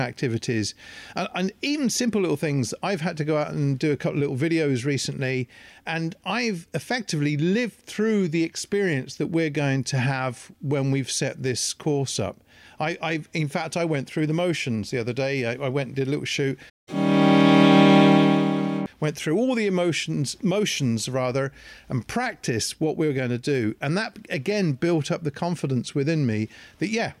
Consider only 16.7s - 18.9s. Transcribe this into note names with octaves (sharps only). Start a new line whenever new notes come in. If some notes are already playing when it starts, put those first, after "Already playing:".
D#3 G3 C#4